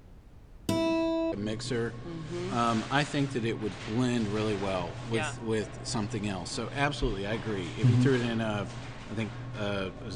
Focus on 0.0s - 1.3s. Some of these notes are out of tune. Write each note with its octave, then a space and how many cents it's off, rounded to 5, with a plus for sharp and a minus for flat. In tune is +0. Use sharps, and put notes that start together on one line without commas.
E4 -10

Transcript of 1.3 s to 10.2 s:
a mixer, um, I think that it would blend really well with Yeah. with something else. So absolutely, I agree. If you threw it in, a, I think uh, there's